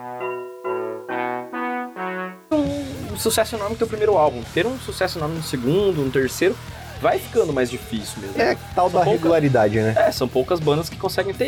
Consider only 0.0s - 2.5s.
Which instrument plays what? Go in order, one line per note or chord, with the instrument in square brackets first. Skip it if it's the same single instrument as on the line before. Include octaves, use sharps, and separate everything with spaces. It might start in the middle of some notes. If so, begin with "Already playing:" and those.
Already playing: [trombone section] B2
[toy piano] F#4 B4 E5 B5
[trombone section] A2 [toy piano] F#4 B4 E5 B5
[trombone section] B2 [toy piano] C#4 E4 C#5 A5 C#6
[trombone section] B3 [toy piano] C#4 E4 C#5 A5 C#6
[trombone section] F#3 [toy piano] A4 C#5 E5 B5